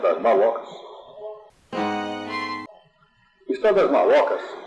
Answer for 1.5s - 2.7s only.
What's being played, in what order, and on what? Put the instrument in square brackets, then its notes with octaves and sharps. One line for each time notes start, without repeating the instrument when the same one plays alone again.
[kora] G#2 B3 C4 [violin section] D#5 F#5
[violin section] A3 C6